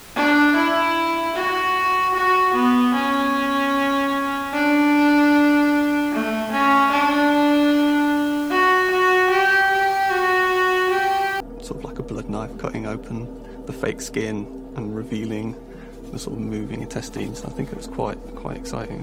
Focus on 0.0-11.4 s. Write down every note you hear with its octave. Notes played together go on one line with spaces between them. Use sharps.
D4
E4
F#4
F#4
B3
C#4
D4
A3
C#4
D4
F#4
F#4
G4
G4
F#4
G4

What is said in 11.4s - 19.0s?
sort of like a blood knife cutting open the fake skin and revealing the sort of moving intestines. I think it was quite quite exciting.